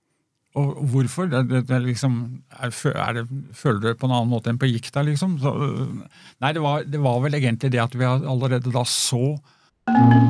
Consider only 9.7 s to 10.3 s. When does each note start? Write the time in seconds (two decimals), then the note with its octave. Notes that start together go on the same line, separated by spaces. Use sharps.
9.88 A#3
9.95 A#2 C4
10.11 C#4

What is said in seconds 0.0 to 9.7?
Og hvorfor? Det, det, det liksom, er, er det, føler du det på en annen måte enn på gikta, liksom? Så, nei, det var, det var, vel egentlig det at vi allerede da så